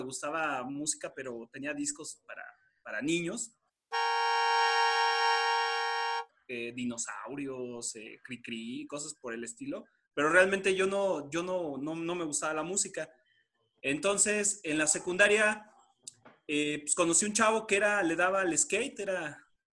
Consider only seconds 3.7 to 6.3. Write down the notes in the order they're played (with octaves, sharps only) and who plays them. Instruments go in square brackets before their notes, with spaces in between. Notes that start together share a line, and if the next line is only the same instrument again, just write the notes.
[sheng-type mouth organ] A#4 G5 G#5 A#5 C#6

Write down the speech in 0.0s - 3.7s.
gustaba música, pero tenía discos para, para niños,